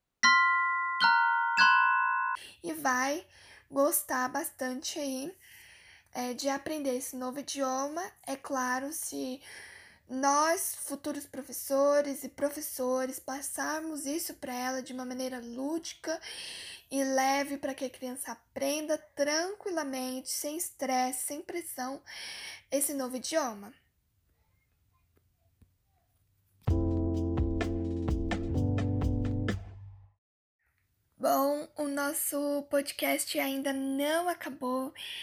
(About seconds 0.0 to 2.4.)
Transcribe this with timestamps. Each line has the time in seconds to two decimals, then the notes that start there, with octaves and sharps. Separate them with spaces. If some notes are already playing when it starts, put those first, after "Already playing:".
0.23 C6 F6 A#6 B6
1.01 A#5 F6 F#6 G7
1.57 B5 C6 F#6 G#6 E7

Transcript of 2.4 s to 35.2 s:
e vai gostar bastante aí é, de aprender esse novo idioma. É claro, se nós, futuros professores e professores, passarmos isso para ela de uma maneira lúdica e leve para que a criança aprenda tranquilamente, sem estresse, sem pressão, esse novo idioma. Bom, o nosso podcast ainda não acabou.